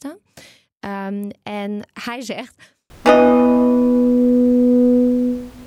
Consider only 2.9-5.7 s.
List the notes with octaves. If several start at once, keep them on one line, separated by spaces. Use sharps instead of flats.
E3 B3 D4 D#5